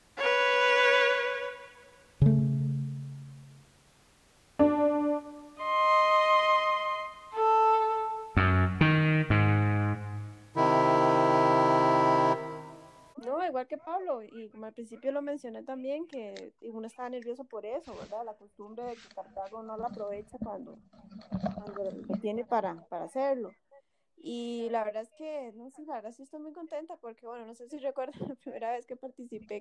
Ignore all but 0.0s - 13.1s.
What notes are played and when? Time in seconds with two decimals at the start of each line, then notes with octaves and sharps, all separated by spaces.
0.18 B4 C#5
2.22 C#3 A3
4.59 D4
5.63 D#5 C6
7.35 A4
8.37 F#2
8.81 D#3
9.30 G#2
10.56 C3 D#3 E4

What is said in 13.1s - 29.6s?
No, igual que Pablo, y como al principio lo mencioné también, que uno estaba nervioso por eso, ¿verdad? La costumbre de que Cartago no la aprovecha cuando, tiene para, para hacerlo. Y la verdad es que, no sé, la verdad sí estoy muy contenta porque, bueno, no sé si recuerdan la primera vez que participé